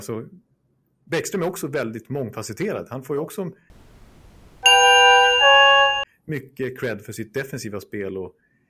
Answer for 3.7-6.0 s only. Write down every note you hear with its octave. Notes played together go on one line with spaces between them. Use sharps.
B4 G5 F7
C#5 G#5